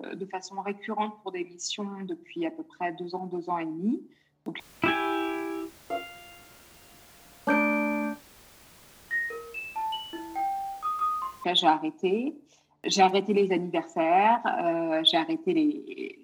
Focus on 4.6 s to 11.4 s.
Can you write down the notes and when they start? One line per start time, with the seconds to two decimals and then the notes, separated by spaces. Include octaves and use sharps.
4.84 E4 G4 G#5
5.90 F5
7.47 A3 D4 G6 D7
9.11 A#6
9.30 A#4
9.54 E7
9.76 A5
9.92 F#7
10.13 E4
10.36 G5
10.83 D#6
10.99 D#6
11.22 C6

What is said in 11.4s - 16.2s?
là, j'ai arrêté. J'ai arrêté les anniversaires, j'ai arrêté les,